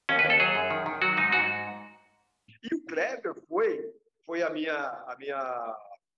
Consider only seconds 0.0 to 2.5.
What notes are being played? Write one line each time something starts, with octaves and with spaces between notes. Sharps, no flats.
D#2 C#4
B4
D#2
A4
F#3 G#4
F#2
D#3
D#3
F#3 F#4
G#2 D#4
G#2 F#4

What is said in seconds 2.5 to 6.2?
E o Kleber foi, foi a minha, a minha